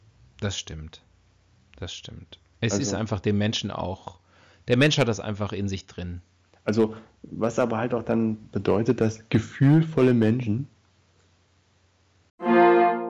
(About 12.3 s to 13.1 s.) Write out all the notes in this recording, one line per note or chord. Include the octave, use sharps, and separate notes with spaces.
F3 A#3 F4